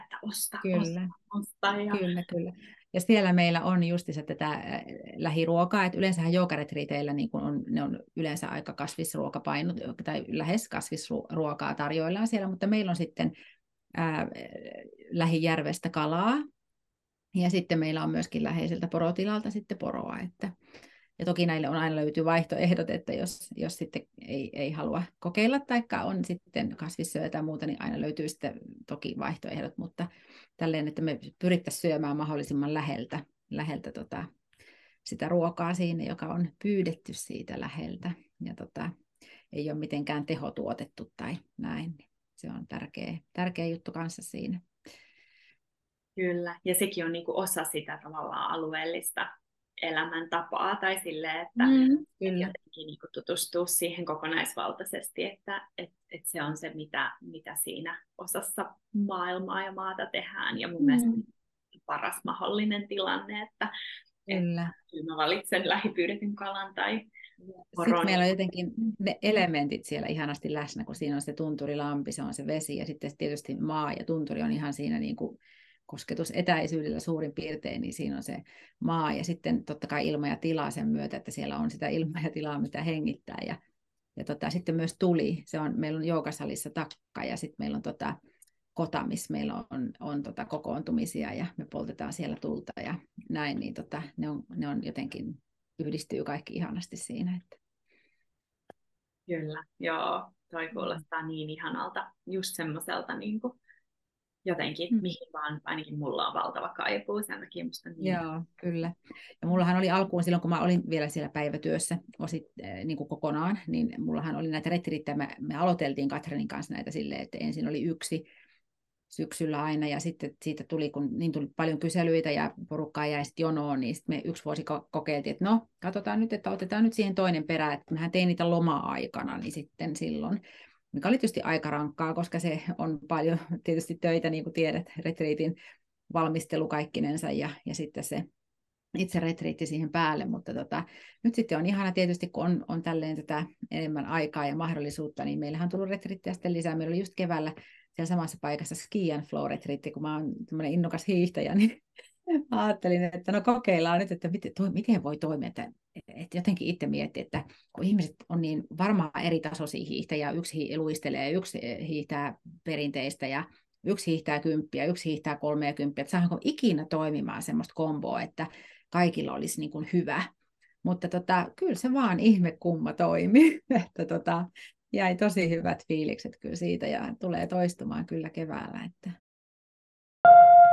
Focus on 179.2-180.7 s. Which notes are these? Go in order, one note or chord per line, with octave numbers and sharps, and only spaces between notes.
F5